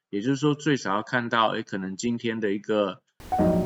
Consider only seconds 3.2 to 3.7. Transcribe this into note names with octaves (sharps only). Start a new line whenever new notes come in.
F#5
A#1 G#2 F#3 D#4 D#5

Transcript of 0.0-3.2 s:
也就是说，最少要看到，哎，可能今天的一个。